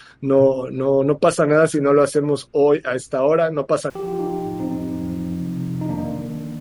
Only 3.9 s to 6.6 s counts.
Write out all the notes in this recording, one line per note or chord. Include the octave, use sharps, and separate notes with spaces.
F3 G4
F3 F4
D#4 G4
F3
A2
F3 C4 D#4
F2
F3
F3
F3
C3
C3
F2
D#4
D#3 A#3 D4
D#3
D#3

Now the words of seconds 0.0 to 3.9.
No, no, no pasa nada si no lo hacemos hoy a esta hora, no pasa